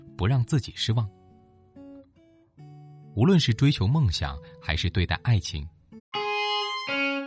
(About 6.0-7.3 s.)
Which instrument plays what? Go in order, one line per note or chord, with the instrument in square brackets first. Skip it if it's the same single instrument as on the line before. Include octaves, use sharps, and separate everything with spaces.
[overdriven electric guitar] G#4 [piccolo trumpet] C6
[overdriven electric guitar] C#4 [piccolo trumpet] F6